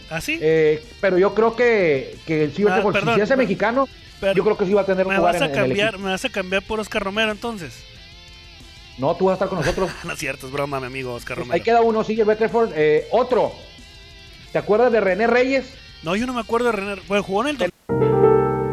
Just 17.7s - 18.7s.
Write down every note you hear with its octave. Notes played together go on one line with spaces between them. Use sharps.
C2 C3 D#3 A#3 A#4
A4
G4
A4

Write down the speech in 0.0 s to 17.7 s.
¿Ah, sí? Eh, pero yo creo que, que el CJ Rutherford, si es mexicano, yo creo que sí va a tener un lugar vas a cambiar, ¿Me vas a cambiar por Oscar Romero entonces? No, tú vas a estar con nosotros. no es cierto, es broma, mi amigo Oscar pues Romero. Ahí queda uno, sigue Betterford. Eh, otro. ¿Te acuerdas de René Reyes? No, yo no me acuerdo de René. Bueno, jugó en el 2016.